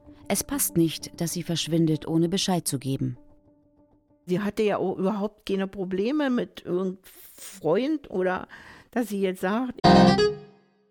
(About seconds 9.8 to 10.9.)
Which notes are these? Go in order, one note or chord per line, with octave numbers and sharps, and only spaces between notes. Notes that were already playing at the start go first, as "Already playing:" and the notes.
C2 C3 F3 D#4
D#4
G4
G#4